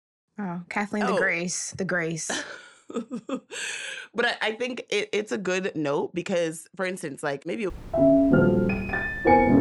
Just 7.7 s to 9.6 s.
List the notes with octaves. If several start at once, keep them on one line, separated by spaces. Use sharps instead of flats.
C#3 E5
D#1 A#2 F3 F#3 C4 F6
D#7
A6 D#7
E2 C4 A#4 G#5 C#7
E1 B1 F#2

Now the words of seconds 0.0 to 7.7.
oh, Kathleen Oh. the Grace, the Grace. but I, I think it, it's a good note because, for instance, like maybe a